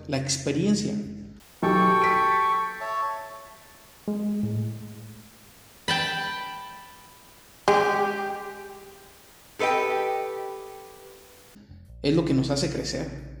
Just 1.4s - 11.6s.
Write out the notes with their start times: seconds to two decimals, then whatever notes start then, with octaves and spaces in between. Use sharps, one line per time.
1.63 B1 G4 A4 G5 C#6
2.02 B6 D7
2.81 C#5 E5 A5
4.08 G#3
4.43 A2
5.88 G5 A5 B5
7.68 G#3 G4
9.59 G4 A4 B4 D#5 G5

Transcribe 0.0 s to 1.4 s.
La experiencia